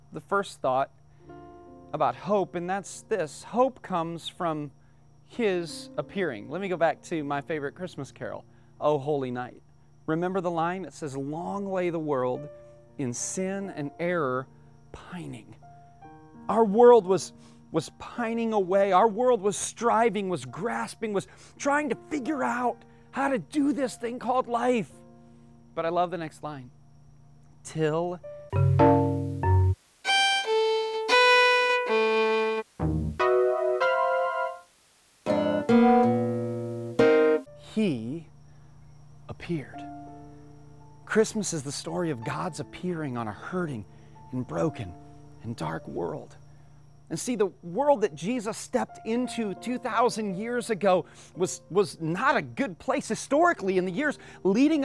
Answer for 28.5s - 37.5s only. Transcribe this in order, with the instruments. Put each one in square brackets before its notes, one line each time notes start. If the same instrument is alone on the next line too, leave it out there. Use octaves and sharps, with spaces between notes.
[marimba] G2 C#3
C#4 E4 A#4 D5 F5 A5
F#2
[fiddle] G5
A4
B4
A3
[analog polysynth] A1 D#2
F#4 B4 D#5 E5
C5 E5 F5 B5 C6 F6
[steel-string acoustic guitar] F2 G#2 D4
A#3 B3
A#2
C4 D#4 A#4 C5